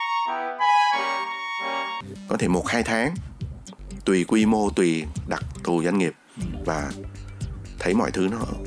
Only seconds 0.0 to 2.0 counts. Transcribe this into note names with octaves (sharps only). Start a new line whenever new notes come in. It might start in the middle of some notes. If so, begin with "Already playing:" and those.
Already playing: A#5 C#6
B3 E4 G4
G#5 B5
G3 A#3 C#4 G4 A#5 C#6
A#5 C#6
G3 A#3 C#4 G4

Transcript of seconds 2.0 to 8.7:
có thể một hai tháng. Tùy quy mô tùy đặc thù doanh nghiệp. Ừ. và thấy mọi thứ nó